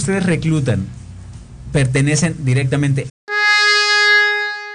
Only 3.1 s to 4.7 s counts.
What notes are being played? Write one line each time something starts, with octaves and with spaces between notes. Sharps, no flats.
G#4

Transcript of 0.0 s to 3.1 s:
ustedes reclutan, ¿pertenecen directamente